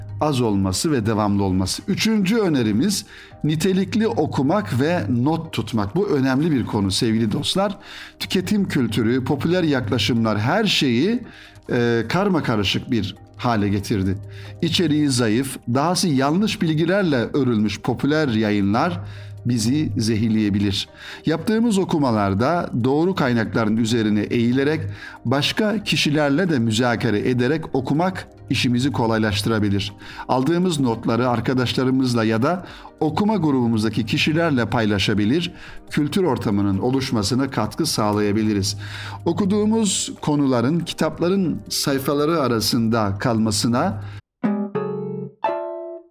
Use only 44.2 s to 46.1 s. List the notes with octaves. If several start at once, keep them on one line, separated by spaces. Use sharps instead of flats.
G3 G#3 B3
C#2 F#3 G#4 A4
F4 D5 E5 A5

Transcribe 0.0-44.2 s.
az olması ve devamlı olması. Üçüncü önerimiz nitelikli okumak ve not tutmak. Bu önemli bir konu sevgili dostlar. Tüketim kültürü, popüler yaklaşımlar her şeyi e, karma karışık bir hale getirdi. İçeriği zayıf, dahası yanlış bilgilerle örülmüş popüler yayınlar bizi zehirleyebilir. Yaptığımız okumalarda doğru kaynakların üzerine eğilerek başka kişilerle de müzakere ederek okumak işimizi kolaylaştırabilir. Aldığımız notları arkadaşlarımızla ya da okuma grubumuzdaki kişilerle paylaşabilir, kültür ortamının oluşmasına katkı sağlayabiliriz. Okuduğumuz konuların kitapların sayfaları arasında kalmasına